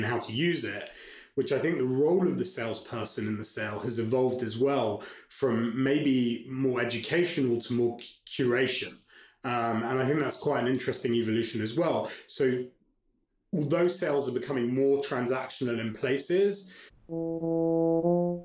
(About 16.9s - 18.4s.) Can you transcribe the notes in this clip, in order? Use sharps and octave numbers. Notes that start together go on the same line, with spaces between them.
E3
E3
F3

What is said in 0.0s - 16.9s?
how to use it, which I think the role of the salesperson in the sale has evolved as well from maybe more educational to more curation. Um, and I think that's quite an interesting evolution as well. So, although sales are becoming more transactional in places,